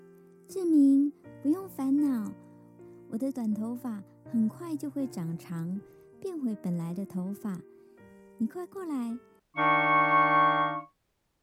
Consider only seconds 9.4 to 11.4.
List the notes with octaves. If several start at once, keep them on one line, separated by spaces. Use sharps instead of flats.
D#3 D4 D#4 F5 C#6